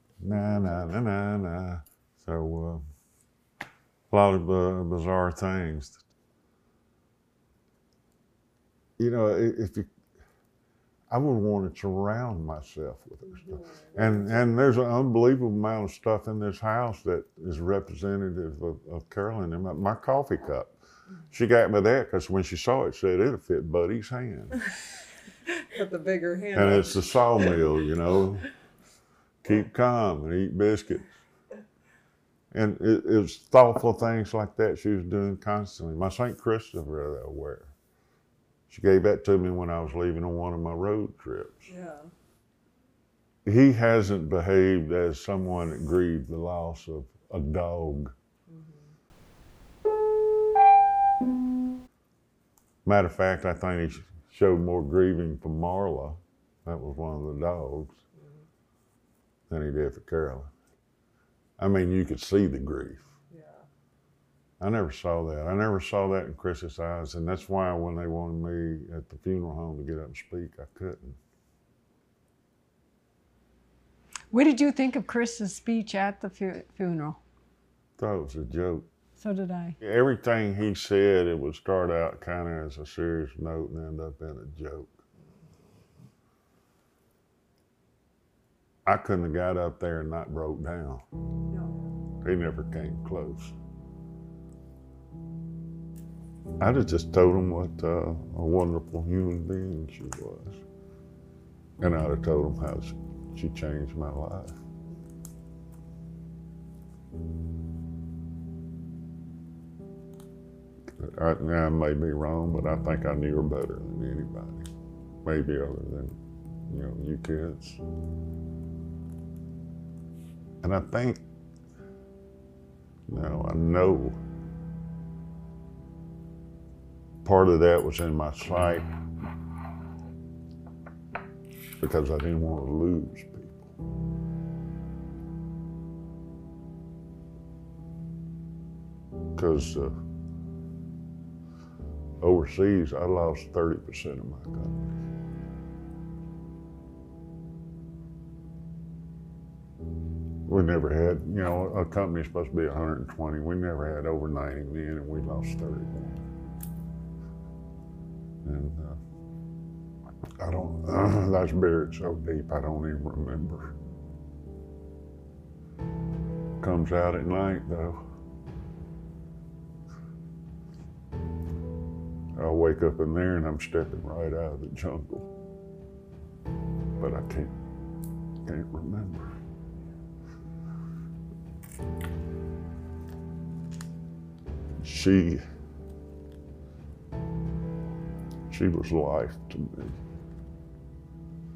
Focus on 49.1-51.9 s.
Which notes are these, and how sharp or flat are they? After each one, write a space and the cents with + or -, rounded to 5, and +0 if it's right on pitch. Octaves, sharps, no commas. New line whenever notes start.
A4 -40
G5 +20
B3 +40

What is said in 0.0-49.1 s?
nah, nah, nah, nah, nah. So, uh, a lot of uh, bizarre things. You know, if you, I would want to surround myself with her stuff. And and there's an unbelievable amount of stuff in this house that is representative of, of Carolyn. And my, my coffee cup. She got me that because when she saw it, she said it'll fit Buddy's hand. With the bigger hand. And it's the sawmill, you know. Keep calm and eat biscuits. And it, it was thoughtful things like that she was doing constantly. My St. Christopher that I wear. She gave that to me when I was leaving on one of my road trips. Yeah. He hasn't behaved as someone that grieved the loss of a dog.